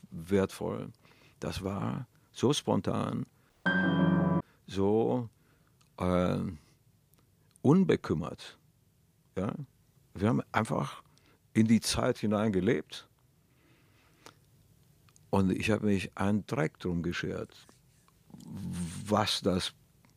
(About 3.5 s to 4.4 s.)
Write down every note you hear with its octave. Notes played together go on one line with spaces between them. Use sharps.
F#2 G6
C#3 E3
F#2
C#3 E3